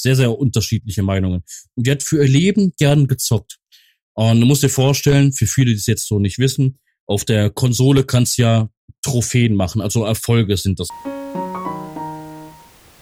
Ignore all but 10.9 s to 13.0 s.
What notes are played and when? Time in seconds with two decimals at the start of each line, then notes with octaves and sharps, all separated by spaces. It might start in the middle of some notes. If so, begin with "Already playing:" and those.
Already playing: A#5
11.05 C#4
11.35 F#3 A#5
11.55 C#6
11.65 D#3 B5
11.96 D#3 A#5